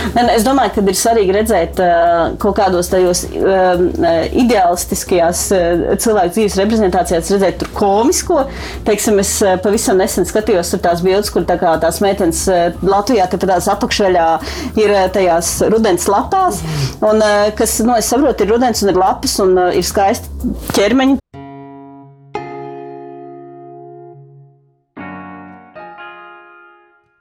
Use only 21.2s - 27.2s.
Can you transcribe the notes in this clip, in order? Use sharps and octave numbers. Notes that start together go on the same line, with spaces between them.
C#3
C#3 F4 G#4
F#2 D3 A#3 C#4 D4 F#4
F3 D#5 G#5
F4 G#4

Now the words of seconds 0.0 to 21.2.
Es domāju, ka ir svarīgi redzēt uh, kaut kādos tajos uh, ideālistiskajās cilvēku dzīves reprezentācijās, redzēt tur komisko. Teiksim, es pavisam nesen skatījos tur tās bildes, kur tā kā tās meitenes Latvijā, ka tādās apakšveļā ir tajās rudens lapās, un kas, nu, es saprotu, ir rudens un ir lapas un ir skaisti ķermeņi.